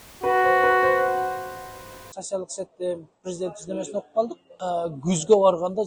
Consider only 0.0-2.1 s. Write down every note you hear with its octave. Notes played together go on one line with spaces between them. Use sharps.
F#4 B4
C5
B4
C5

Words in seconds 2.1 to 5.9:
социалдык сеттин президент түзмөсүн окуп калдык. Күзгө барганда